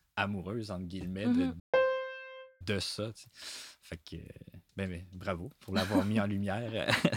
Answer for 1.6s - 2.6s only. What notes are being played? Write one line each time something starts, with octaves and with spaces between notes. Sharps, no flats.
C5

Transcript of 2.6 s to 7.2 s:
de ça. Fait que, ben, ben, bravo pour l'avoir mis en lumière euh,